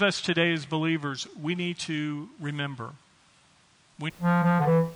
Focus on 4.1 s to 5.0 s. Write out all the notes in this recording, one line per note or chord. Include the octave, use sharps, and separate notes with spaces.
F3
F3
D3
E3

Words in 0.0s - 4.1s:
us today as believers, we need to remember. We